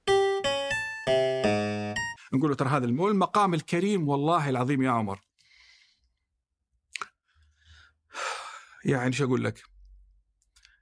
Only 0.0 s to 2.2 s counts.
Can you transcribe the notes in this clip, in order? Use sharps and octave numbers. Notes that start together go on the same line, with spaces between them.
G4
C#4
A5
C3
G#2
A#5